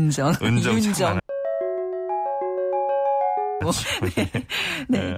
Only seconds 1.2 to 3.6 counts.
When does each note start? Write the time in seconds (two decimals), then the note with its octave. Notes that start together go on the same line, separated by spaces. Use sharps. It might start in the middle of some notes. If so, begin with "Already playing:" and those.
1.29 C#5
1.45 E5
1.61 F#4
1.78 F#4
1.93 E5
2.09 G#5
2.26 C#5
2.42 F#4
2.58 C#5
2.73 G#5
2.89 C#5
3.05 G#5
3.21 F#5
3.37 G#4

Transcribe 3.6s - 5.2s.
뭐. 네. 네. 네.